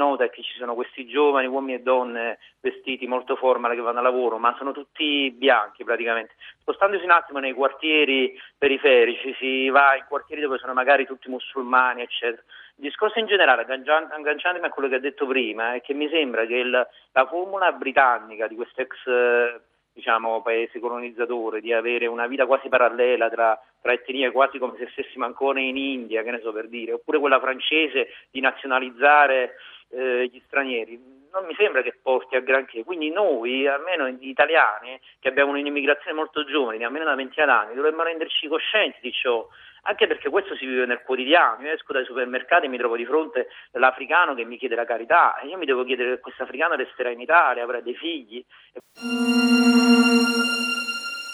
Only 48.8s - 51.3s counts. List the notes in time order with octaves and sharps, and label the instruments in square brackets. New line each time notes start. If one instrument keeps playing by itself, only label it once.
[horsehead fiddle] A#3 B3 [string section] F6